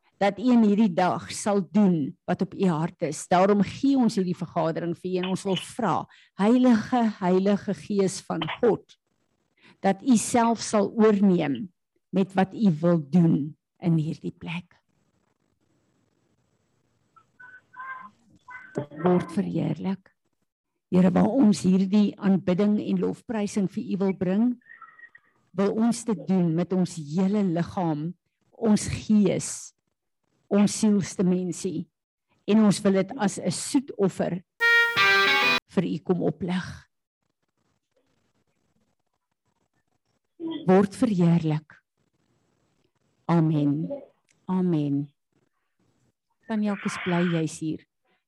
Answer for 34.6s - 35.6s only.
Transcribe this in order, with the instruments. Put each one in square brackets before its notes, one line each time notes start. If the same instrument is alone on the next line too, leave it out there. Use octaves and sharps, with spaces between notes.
[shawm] A#4
[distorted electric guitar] G3 [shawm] G4
[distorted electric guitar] C#4 C#5
E2 B4